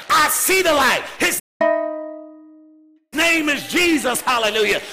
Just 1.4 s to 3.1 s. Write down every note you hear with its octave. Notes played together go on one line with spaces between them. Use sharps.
D#4 D#5 E5 B5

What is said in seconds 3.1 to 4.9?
name is Jesus. Hallelujah.